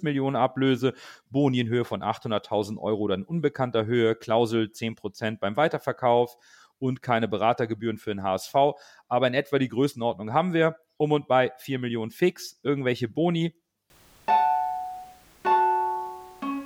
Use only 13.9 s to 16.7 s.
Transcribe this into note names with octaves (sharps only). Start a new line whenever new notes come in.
F#5 A5
F#4 A5
C#4